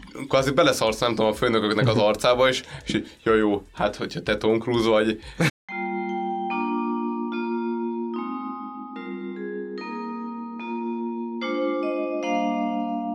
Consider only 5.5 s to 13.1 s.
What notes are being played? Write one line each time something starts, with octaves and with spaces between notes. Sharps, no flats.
G3 A#3 F4 G5
G5
A#3 D4 F4
A#3 F4
G#3 C4 D#4
G3 C4 F4 A#4
G#4
A#3 D#4 A#4
A#3 F4
G#3 D4 F4 C5
D#5
G3 A#3 D4 F5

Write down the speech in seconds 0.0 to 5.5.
kvázi beleszarsz, nem tudom, a főnököknek az arcába, és, és így, jó, jó, hát hogyha te Tom Cruise vagy